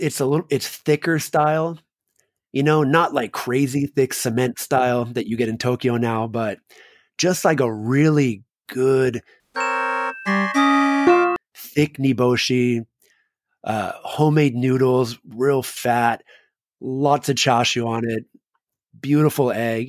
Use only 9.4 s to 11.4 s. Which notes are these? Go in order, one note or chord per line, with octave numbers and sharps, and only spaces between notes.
C4 A#4 C#5 G6 E7
G3 D5 G#5 C6 C#6 A#6 B6
C#4 D#5 D6 D#6 B6
F4 C#6 F6 E7